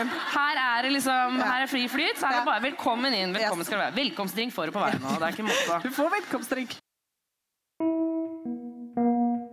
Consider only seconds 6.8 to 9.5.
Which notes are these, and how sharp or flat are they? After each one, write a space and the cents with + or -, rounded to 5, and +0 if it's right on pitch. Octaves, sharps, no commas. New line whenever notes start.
E4 -25
B3 -45
A#3 +40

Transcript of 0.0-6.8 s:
Her er det liksom. Her er fri flyt. Så er det bare velkommen inn. Velkommen skal du være. Velkomstdrink får du på veien. nå. det er ikke måte. Du får velkomstdrink.